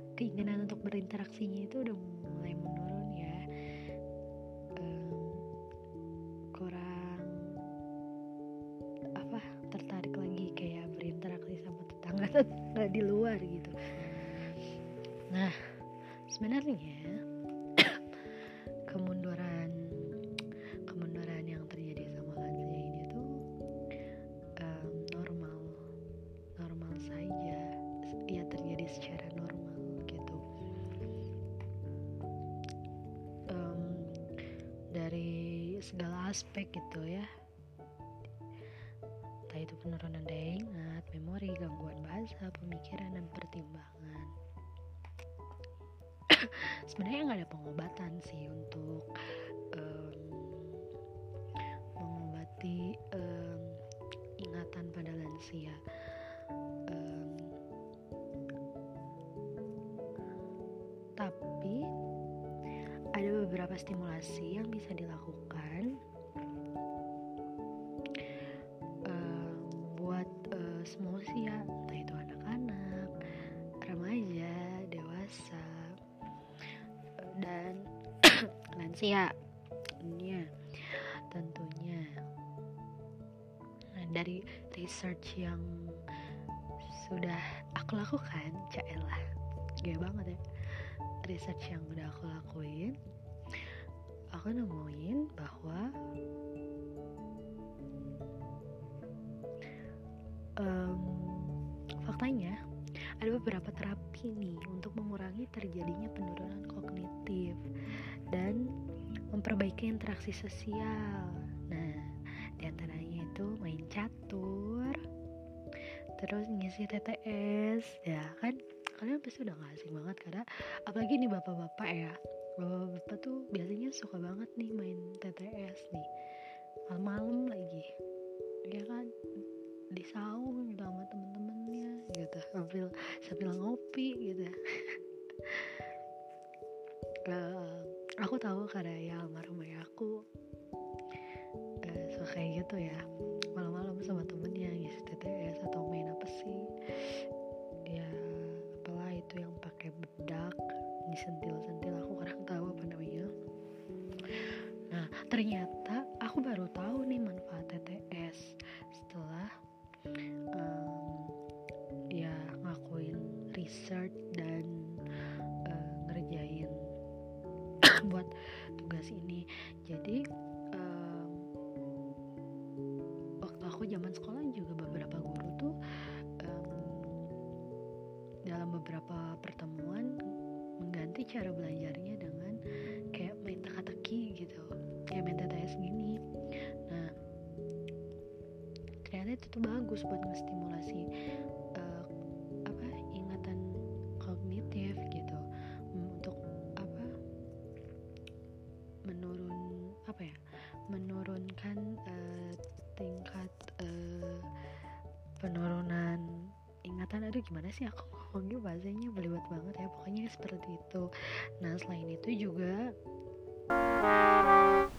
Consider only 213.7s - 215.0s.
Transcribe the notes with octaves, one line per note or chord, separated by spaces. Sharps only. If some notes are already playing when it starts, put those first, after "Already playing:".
Already playing: A#3 C#4 F4
G#3 D#4 G4
G3 C#4 G4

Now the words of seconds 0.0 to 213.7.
keinginan untuk berinteraksinya itu udah mulai menurun tetangga di luar gitu. Nah sebenarnya kemunduran kemunduran yang terjadi sama lansia ini tuh um, normal. Normal saja. Ya terjadi secara normal gitu. Um, dari segala aspek gitu ya entah itu penurunan daya ingat, memori, gangguan bahasa, pemikiran, dan pertimbangan. Sebenarnya nggak ada pengobatan sih untuk um, mengobati um, ingatan pada lansia. Um, tapi ada beberapa stimulasi yang bisa dilakukan semua usia entah itu anak-anak remaja dewasa. Dan lansia. Tentunya tentunya. Nah, dari research yang sudah aku lakukan caelah gaya banget ya. Research yang udah aku lakuin aku nemuin bahwa um, faktanya ada beberapa terapi nih untuk mengurangi terjadinya penurunan kognitif dan memperbaiki interaksi sosial. Nah, di antaranya itu main catur terus ngisi TTS ya kan kalian pasti udah gak asing banget karena apalagi nih bapak-bapak ya. Bapak-bapak tuh biasanya suka banget nih main TTS nih. Malam-malam lagi. Ya kan di saung gitu sama temen-temennya gitu. Sambil sambil ngopi gitu. Uh, aku tahu karena ya almarhum ayah aku uh, suka kayak gitu ya. Malam-malam sama temennya ngisi TTS atau main apa sih. Ya apalah itu yang pakai bedak disentil-sentil aku kurang tahu apa namanya. Nah ternyata aku baru tahu nih manfaat TTS jadi um, waktu aku zaman sekolah juga beberapa guru tuh um, dalam beberapa pertemuan mengganti cara belajarnya dengan kayak main teka-teki gitu. Kayak main TTS gini nah ternyata itu tuh bagus buat ngestimulasi gimana sih aku ngomongnya? Bahasanya belibet banget ya pokoknya seperti itu. Nah selain itu juga